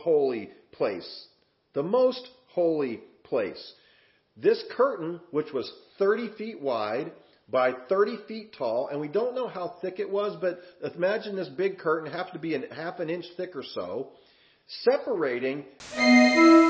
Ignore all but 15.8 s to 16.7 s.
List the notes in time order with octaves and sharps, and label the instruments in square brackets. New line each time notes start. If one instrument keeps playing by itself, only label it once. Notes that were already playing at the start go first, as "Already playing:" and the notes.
[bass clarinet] B3 [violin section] D#5 C7
[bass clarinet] E4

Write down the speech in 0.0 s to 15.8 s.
holy place, the most holy place. This curtain, which was 30 feet wide by 30 feet tall, and we don't know how thick it was, but imagine this big curtain happened to be a half an inch thick or so, separating